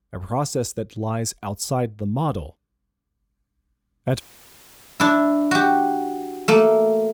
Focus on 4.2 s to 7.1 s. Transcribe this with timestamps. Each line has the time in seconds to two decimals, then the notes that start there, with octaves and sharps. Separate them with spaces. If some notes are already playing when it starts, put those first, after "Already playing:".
5.00 D4 E4
5.51 F#4 G4
6.48 A3 A#3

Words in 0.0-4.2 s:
a process that lies outside the model. At